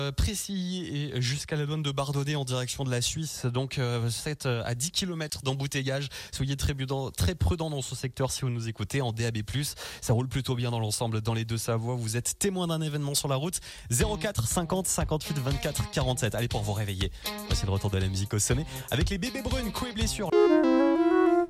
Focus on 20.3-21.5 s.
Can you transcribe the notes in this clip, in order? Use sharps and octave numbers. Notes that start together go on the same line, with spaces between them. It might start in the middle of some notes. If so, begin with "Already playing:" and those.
F4 G#4
D#4
C4 E4
C#4
F4
F#4
F4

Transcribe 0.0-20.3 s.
Précilly et jusqu'à la douane de Bardonnay en direction de la Suisse. Donc 7 à 10 km d'embouteillage. Soyez très très prudents dans ce secteur si vous nous écoutez en DAB+. Ça roule plutôt bien dans l'ensemble dans les deux Savoies. Vous êtes témoin d'un événement sur la route. 04 50 58 24 47. Allez pour vous réveiller. Voici le retour de la musique au sommet avec les bébés brunes, coups et blessures.